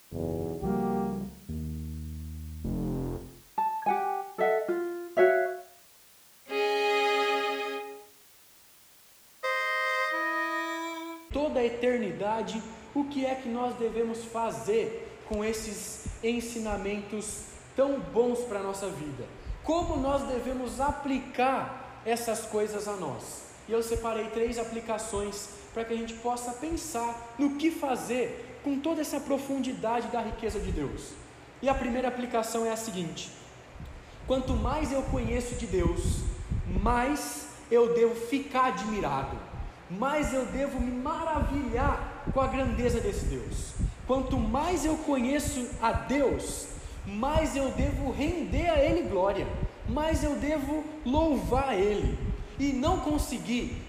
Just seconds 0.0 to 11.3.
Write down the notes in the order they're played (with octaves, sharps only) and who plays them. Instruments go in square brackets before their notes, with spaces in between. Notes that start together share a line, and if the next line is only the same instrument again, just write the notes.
[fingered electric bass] F#1 [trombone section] B1 E2
[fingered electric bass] C#2 F3 G3 [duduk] A#3 [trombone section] F#4 G4
[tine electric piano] D#2
[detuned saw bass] F1
[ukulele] A5
G4 F#5 G#5
A4 D#5 E5 F#5
F4
F#4 C#5 E5 F5
[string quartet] C#4 G#4 D#5 G#5
[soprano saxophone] C5 [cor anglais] D#5
[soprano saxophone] E4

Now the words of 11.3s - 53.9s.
toda a eternidade, o que é que nós devemos fazer com esses ensinamentos tão bons para a nossa vida? Como nós devemos aplicar essas coisas a nós. E eu separei três aplicações para que a gente possa pensar no que fazer com toda essa profundidade da riqueza de Deus. E a primeira aplicação é a seguinte: quanto mais eu conheço de Deus, mais eu devo ficar admirado, mais eu devo me maravilhar com a grandeza desse Deus. Quanto mais eu conheço a Deus, mais eu devo render a Ele glória mas eu devo louvar Ele. E não conseguir